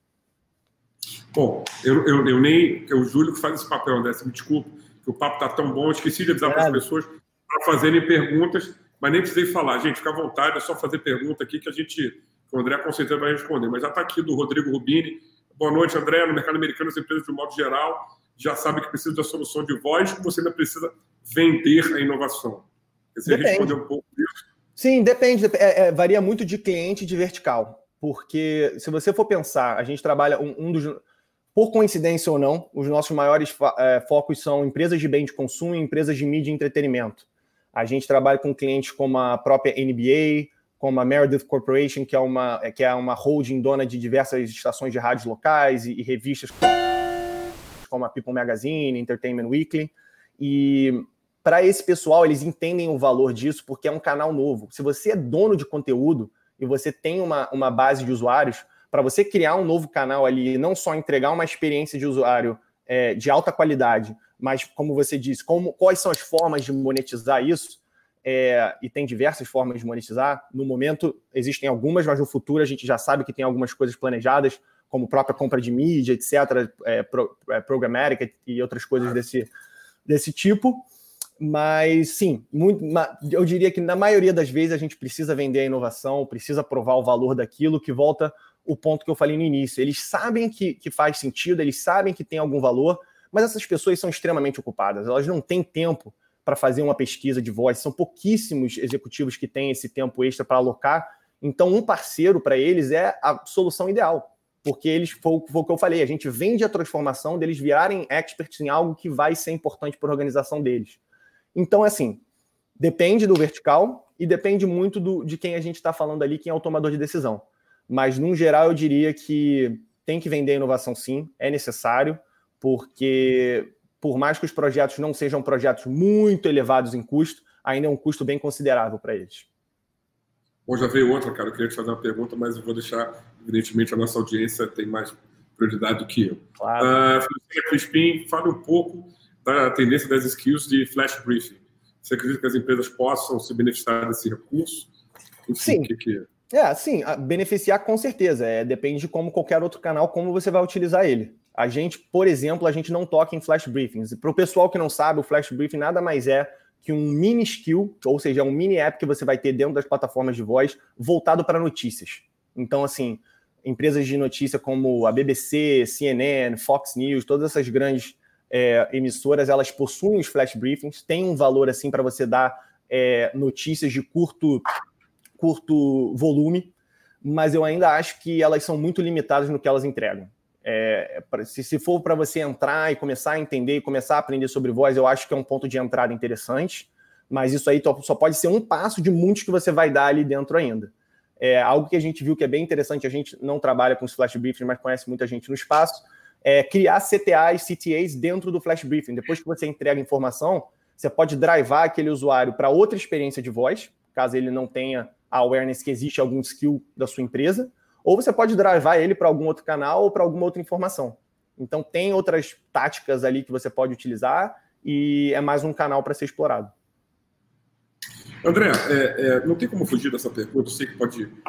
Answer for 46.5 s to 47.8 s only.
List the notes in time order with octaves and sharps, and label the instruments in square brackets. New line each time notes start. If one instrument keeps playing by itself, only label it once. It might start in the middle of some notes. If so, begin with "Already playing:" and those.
[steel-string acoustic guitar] F4 D5 F5 F#5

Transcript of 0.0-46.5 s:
Bom, eu, eu, eu nem. É o Júlio que faz esse papel, André, me desculpe, que o papo está tão bom, esqueci de avisar para as pessoas para fazerem perguntas, mas nem precisei falar. Gente, fica à vontade, é só fazer pergunta aqui que a gente, que o André com certeza vai responder. Mas já está aqui do Rodrigo Rubini. Boa noite, André. No mercado americano, as empresas, de modo geral, já sabem que precisam da solução de voz, você ainda precisa vender a inovação? Você depende. responder um pouco disso? Sim, depende. É, é, varia muito de cliente e de vertical. Porque se você for pensar, a gente trabalha um, um dos. Por coincidência ou não, os nossos maiores é, focos são empresas de bem de consumo e empresas de mídia e entretenimento. A gente trabalha com clientes como a própria NBA, como a Meredith Corporation, que é uma, que é uma holding dona de diversas estações de rádios locais e, e revistas